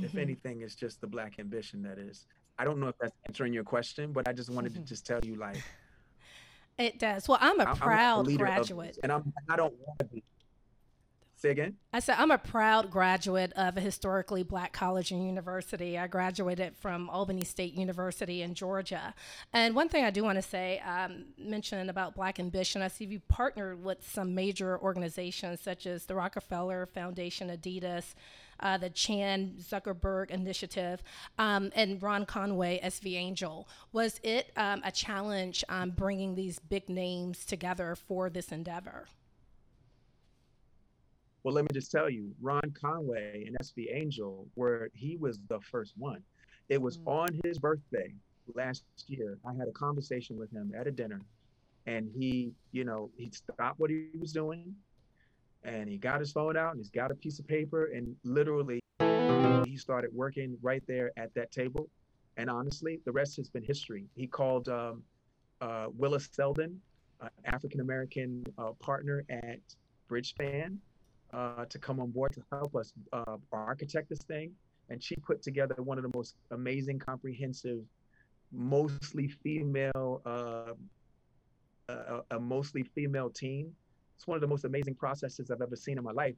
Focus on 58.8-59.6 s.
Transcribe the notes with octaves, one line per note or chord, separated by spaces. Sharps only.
E3 A3
B3
C3
B2 C4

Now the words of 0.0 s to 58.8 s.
If anything, it's just the black ambition that is. I don't know if that's answering your question, but I just wanted mm-hmm. to just tell you like it does. Well, I'm a I'm, proud I'm a graduate, and I'm I don't want to be. Say again. I said I'm a proud graduate of a historically black college and university. I graduated from Albany State University in Georgia. And one thing I do want to say, um, mention about Black Ambition, I see you partnered with some major organizations such as the Rockefeller Foundation, Adidas, uh, the Chan Zuckerberg Initiative, um, and Ron Conway, SV Angel. Was it um, a challenge um, bringing these big names together for this endeavor? Well, let me just tell you, Ron Conway and SV Angel, where he was the first one. It was mm. on his birthday last year. I had a conversation with him at a dinner, and he, you know, he stopped what he was doing, and he got his phone out and he's got a piece of paper, and literally